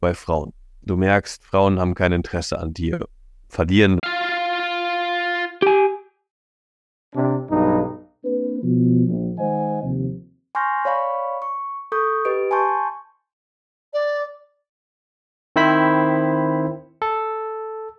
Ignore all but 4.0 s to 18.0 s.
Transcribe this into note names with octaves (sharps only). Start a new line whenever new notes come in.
F4 F5
G4 G#5
C3 D4
B1 G2 D#4
A#3 C4 D4 B4
B2 F3
A#1
D#3 G#3 C5 D#5 F#5 G#5
D#2 C3 F3
G#5 C6 C#6 F6 G6 A#6
C#5 D5 F5 B5 C#6
C#6
A4 C#6 D#6 G6
G4 B4 D#5 D7
G#5 A5 C6 C#6 G6
D5
D#3 C4 E4 C5 B5 B6
A4